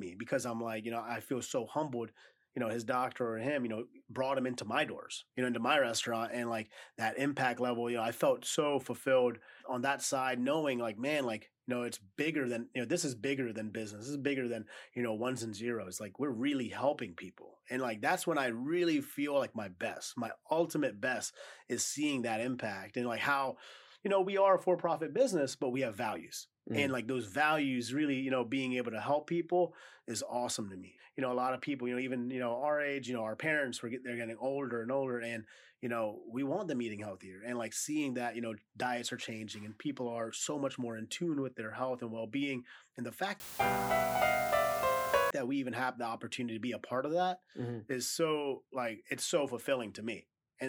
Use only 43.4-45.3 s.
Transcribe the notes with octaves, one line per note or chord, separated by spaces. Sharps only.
C2 B2 G3 F5 G5
E5 F#5
F#5
D#5 F5
D5 E5
C5
B4 C#5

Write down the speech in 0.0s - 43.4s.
me because I'm like, you know, I feel so humbled you know, his doctor or him, you know, brought him into my doors, you know, into my restaurant and like that impact level, you know, I felt so fulfilled on that side, knowing like, man, like, you know, it's bigger than, you know, this is bigger than business. This is bigger than, you know, ones and zeros. Like we're really helping people. And like that's when I really feel like my best, my ultimate best is seeing that impact and like how, you know, we are a for profit business, but we have values. Mm. And like those values really, you know, being able to help people is awesome to me. You know, a lot of people, you know, even, you know, our age, you know, our parents, we're get, they're getting older and older and, you know, we want them eating healthier and like seeing that, you know, diets are changing and people are so much more in tune with their health and well-being. And the fact